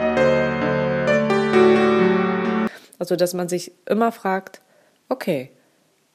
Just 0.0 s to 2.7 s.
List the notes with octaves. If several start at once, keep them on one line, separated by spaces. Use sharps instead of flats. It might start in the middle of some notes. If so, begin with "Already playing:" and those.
Already playing: D#2 F#3 D#5 F#5
D3 C5
D3
A3 D5
G4
A2 F#4
F#4
F#3
A3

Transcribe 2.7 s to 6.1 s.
Also, dass man sich immer fragt, okay,